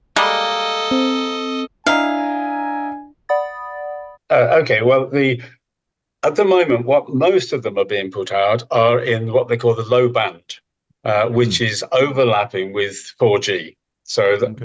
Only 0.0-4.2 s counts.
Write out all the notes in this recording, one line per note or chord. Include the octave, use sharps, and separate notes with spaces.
G3 G#3 A#3 A4 D#5
C4
D4 E4 D#5 F5 G#5 A#5
D5 F#5 B5 D#6 A6